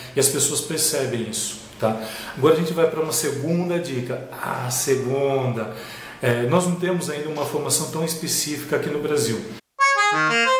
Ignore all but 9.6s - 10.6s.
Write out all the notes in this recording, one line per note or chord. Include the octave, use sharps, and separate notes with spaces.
C#5
G#4
D#3
A#3
C5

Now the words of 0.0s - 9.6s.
E as pessoas percebem isso, tá? Agora a gente vai para uma segunda dica. Ah, segunda. É, nós não temos ainda uma formação tão específica aqui no Brasil.